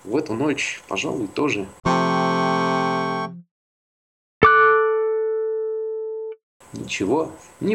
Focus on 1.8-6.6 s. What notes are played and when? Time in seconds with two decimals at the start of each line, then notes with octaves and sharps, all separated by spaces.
1.86 C3 F3 A3 G5 C#6
4.43 A4 D6 F#6